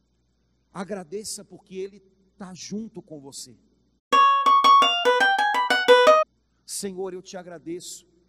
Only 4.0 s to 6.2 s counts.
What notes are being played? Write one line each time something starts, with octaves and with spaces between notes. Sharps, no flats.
C#5
C#6
C#6
F5
B4
G5
G#5
B5
F#5
B4
D#5